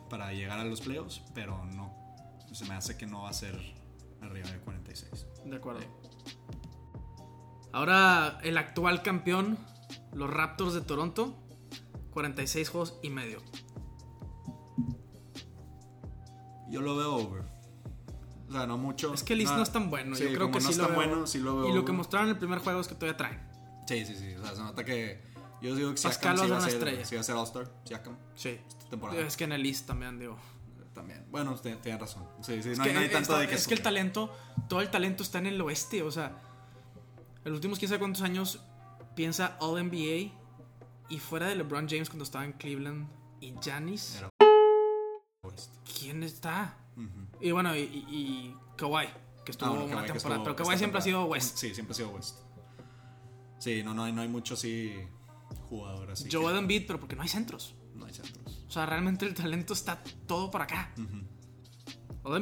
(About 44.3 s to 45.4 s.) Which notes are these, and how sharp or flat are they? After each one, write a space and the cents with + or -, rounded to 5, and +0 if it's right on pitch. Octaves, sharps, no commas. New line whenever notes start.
G#4 +45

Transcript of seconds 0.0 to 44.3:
para llegar a los playoffs, pero no se me hace que no va a ser arriba de 46. De acuerdo. Ahora, el actual campeón, los Raptors de Toronto, 46 juegos y medio. Yo lo veo over. O sea, no mucho. Es que el East no es tan bueno. Sí, yo creo como que no sí es lo tan veo. bueno, sí lo veo. Y lo que mostraron en el primer juego es que todavía traen. Sí, sí, sí. O sea, se nota que. Yo digo que Pascal Siakam sí va va a a ser ser, una estrella. sí va a ser All-Star. Siakam, Sí. temporada. Es que en el East también, digo. También. Bueno, usted tiene razón. Sí, sí, no, hay, no hay tanto está- de que es que el escoger. talento, todo el talento está en el oeste. O sea, en los últimos quién sabe cuántos años piensa All NBA y fuera de LeBron James cuando estaba en Cleveland y Giannis, Era